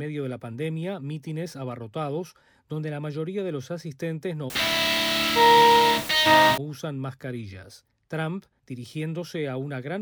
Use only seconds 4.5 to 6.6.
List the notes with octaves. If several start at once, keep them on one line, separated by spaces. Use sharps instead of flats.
D2 E4
A#4
D#4
G#2 C3 D#4